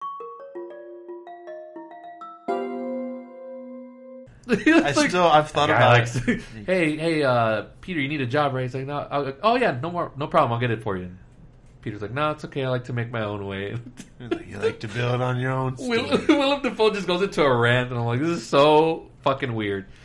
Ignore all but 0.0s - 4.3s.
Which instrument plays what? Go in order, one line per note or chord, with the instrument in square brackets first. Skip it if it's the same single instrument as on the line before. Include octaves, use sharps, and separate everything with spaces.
[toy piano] C#6
A#4
C#5
F4
D5
F4
F5
D#5
E4
F5
F5
E6
[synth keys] B3 C5 [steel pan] F4 G4 F5